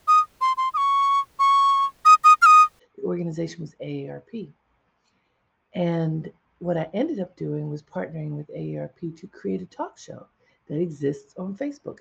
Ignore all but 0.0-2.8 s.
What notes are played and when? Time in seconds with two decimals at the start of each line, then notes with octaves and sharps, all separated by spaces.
0.08 D#6
0.41 C6
0.57 C6
0.74 D#6
0.77 C#6
1.39 C#6
2.05 D#6
2.24 D#6
2.42 F6
2.46 D#6